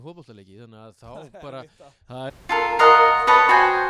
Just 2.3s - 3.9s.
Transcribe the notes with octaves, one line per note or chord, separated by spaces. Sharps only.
F4 A4 A#4
F4 A#4 D#5 F#5
B4 C#5 D#5 A5
F#4 C5 G5 G#5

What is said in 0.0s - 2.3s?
fótbollaleiki þannig að þá bara það